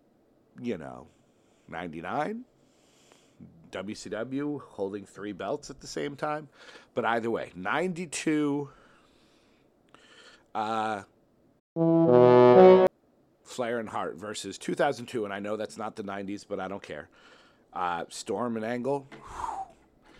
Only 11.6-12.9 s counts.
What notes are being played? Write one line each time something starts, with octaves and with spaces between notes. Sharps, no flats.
E3
B2
F#3